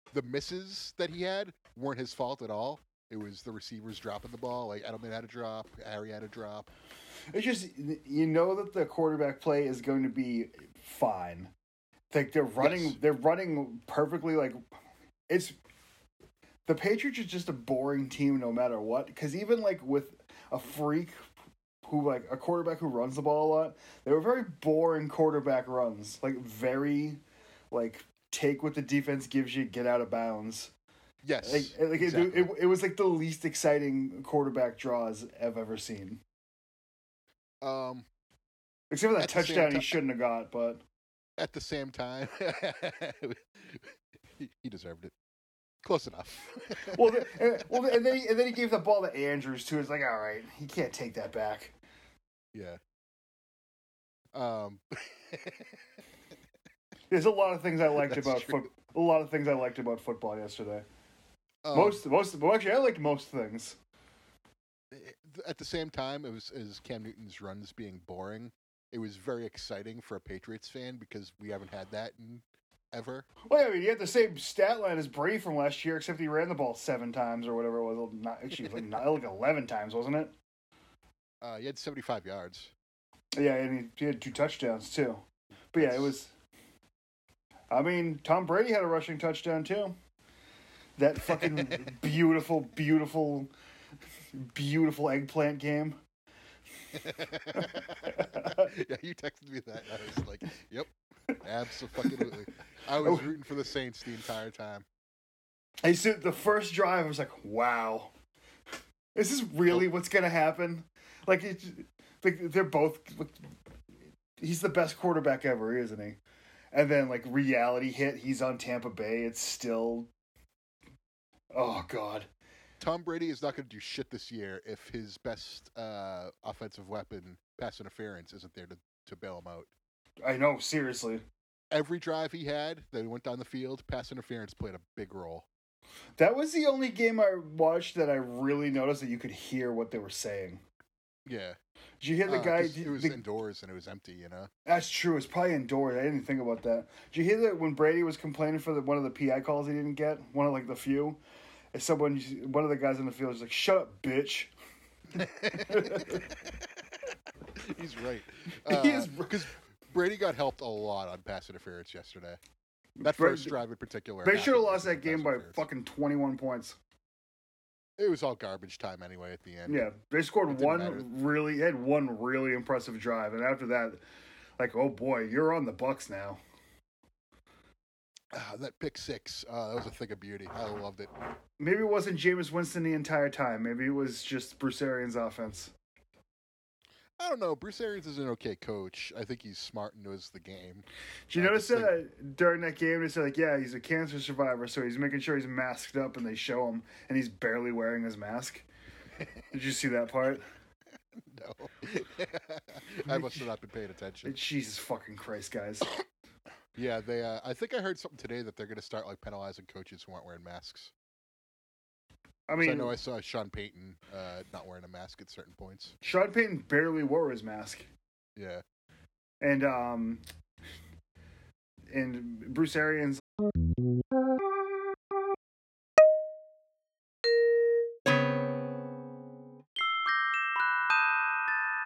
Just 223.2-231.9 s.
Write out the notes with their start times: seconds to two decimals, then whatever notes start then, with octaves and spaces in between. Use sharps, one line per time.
223.39 G#3
223.55 E2
223.78 B2
224.11 C4
224.39 G4
225.11 G4
225.98 D#5
227.24 A#4
228.06 C#3 B3 C4 C#5
229.76 E6 C7 G7
230.06 D6 G6 A#6
230.34 E7
230.56 B5 F#6
230.90 A5 D#6 G6 D#7 E7
231.48 A6